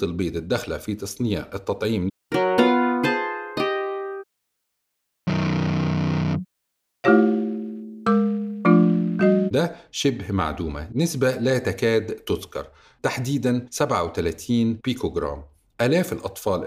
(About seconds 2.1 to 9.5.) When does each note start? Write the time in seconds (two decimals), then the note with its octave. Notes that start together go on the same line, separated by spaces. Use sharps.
2.32 F#3 A#4
2.58 B3 F4 F5
3.03 G#4 C5 A5
3.57 G4 D#5
5.27 F#2 D#3
7.04 A3 E4 F4 G4 C#5 F5
8.06 G#3 A#4 D6
8.65 F3 A3 D4 F4
9.19 G3 F#4 D#5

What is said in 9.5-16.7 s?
ده شبه معدومة. نسبة لا تكاد تذكر. تحديدا 37 بيكوغرام. آلاف الأطفال